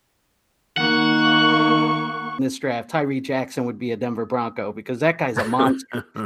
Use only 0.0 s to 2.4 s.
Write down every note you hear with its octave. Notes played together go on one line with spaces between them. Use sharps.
D#3 A#3 F#5 C#6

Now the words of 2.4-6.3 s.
this draft, Tyree Jackson would be a Denver Bronco because that guy's a monster.